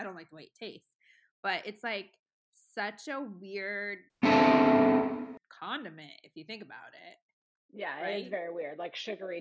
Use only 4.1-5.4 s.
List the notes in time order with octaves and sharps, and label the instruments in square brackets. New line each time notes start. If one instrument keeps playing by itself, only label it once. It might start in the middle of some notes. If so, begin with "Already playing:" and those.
[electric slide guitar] B3 C4 D4 A4 E5 A5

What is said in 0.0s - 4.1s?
don't like the way it tastes. But it's like such a weird